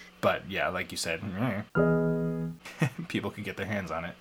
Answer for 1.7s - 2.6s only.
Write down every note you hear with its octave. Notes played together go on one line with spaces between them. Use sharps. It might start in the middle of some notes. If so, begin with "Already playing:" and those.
C2 E3 B3 G#4 D#5 F6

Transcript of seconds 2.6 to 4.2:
people could get their hands on it.